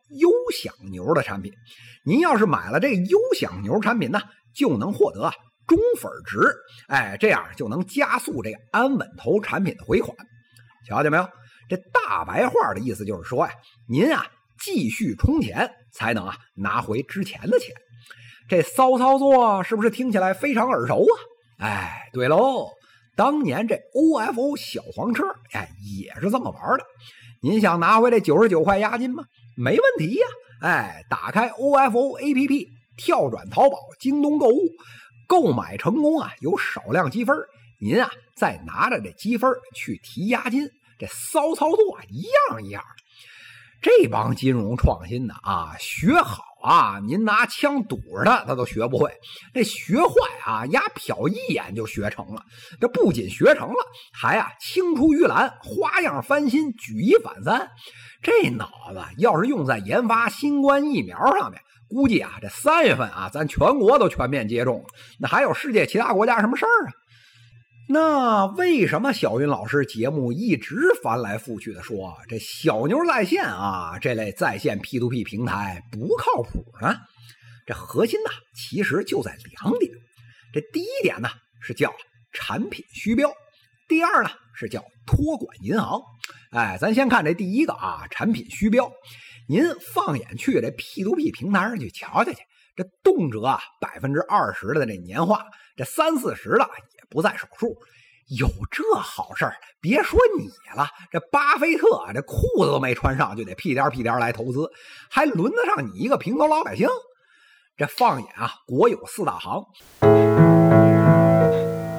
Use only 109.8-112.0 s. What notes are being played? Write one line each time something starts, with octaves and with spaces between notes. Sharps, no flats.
A2 G#4
E3
A2
E3
A#4